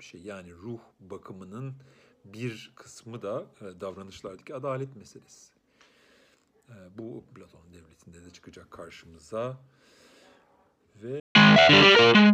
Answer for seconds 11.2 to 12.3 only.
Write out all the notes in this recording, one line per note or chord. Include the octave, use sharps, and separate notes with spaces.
D#3 G#3
E5 F#5
D3 G3
G3
F4 A#4
G#3